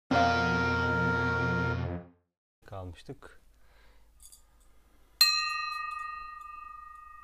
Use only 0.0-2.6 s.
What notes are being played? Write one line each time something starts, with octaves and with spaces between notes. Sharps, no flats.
F2 B2 C4 A#4 D5 F5